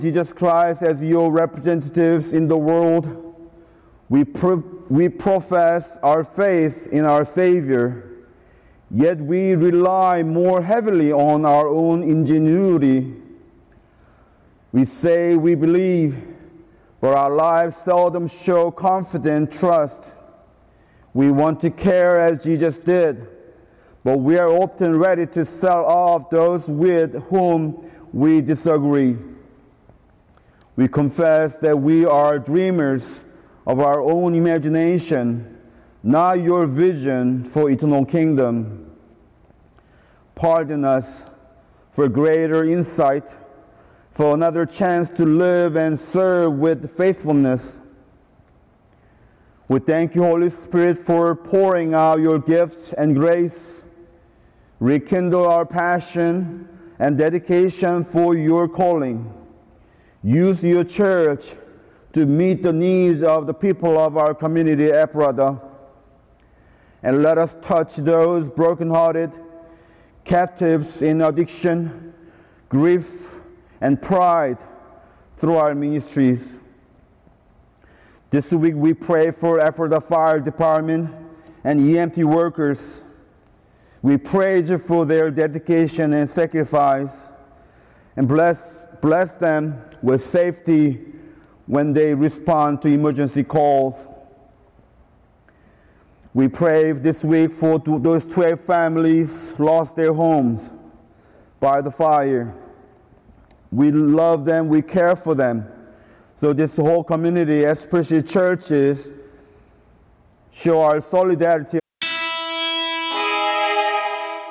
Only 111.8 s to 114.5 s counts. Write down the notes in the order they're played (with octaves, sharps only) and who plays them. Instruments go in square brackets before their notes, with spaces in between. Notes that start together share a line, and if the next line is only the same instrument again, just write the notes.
[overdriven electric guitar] E4
[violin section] G#4 D#5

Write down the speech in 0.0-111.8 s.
Jesus Christ, as your representatives in the world. We, pro- we profess our faith in our Savior, yet we rely more heavily on our own ingenuity. We say we believe, but our lives seldom show confident trust. We want to care as Jesus did, but we are often ready to sell off those with whom we disagree. We confess that we are dreamers of our own imagination, not your vision for eternal kingdom. Pardon us for greater insight, for another chance to live and serve with faithfulness. We thank you, Holy Spirit, for pouring out your gifts and grace. Rekindle our passion and dedication for your calling. Use your church to meet the needs of the people of our community, Ephrata. And let us touch those brokenhearted, captives in addiction, grief, and pride through our ministries. This week we pray for Ephrata Fire Department and EMT workers. We praise you for their dedication and sacrifice and bless, bless them with safety when they respond to emergency calls. We pray this week for those 12 families lost their homes by the fire. We love them, we care for them. So, this whole community, especially churches, show our solidarity